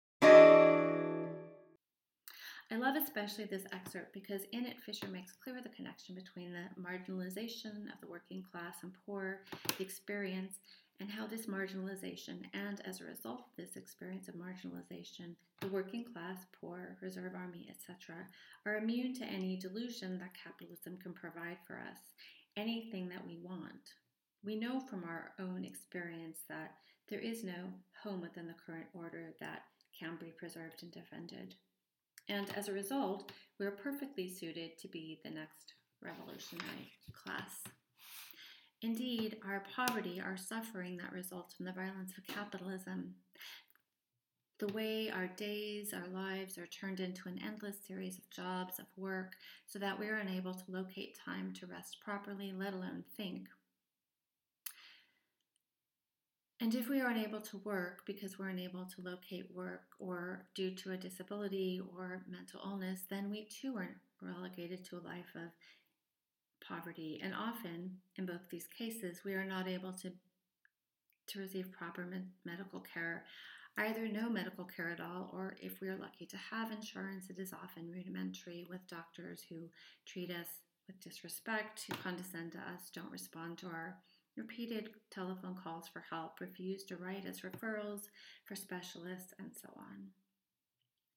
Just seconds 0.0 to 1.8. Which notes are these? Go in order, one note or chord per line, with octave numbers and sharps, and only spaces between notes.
E3 D4 F#4 G#4 D#5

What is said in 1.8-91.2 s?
I love especially this excerpt because in it, Fisher makes clear the connection between the marginalization of the working class and poor, the experience, and how this marginalization, and as a result of this experience of marginalization, the working class, poor, reserve army, etc., are immune to any delusion that capitalism can provide for us anything that we want. We know from our own experience that there is no home within the current order that can be preserved and defended. And as a result, we're perfectly suited to be the next revolutionary class. Indeed, our poverty, our suffering that results from the violence of capitalism, the way our days, our lives are turned into an endless series of jobs, of work, so that we are unable to locate time to rest properly, let alone think. And if we are unable to work because we're unable to locate work or due to a disability or mental illness, then we too are relegated to a life of poverty. And often, in both these cases, we are not able to, to receive proper med- medical care, either no medical care at all, or if we are lucky to have insurance, it is often rudimentary with doctors who treat us with disrespect, who condescend to us, don't respond to our repeated telephone calls for help, refuse to write us referrals for specialists, and so on.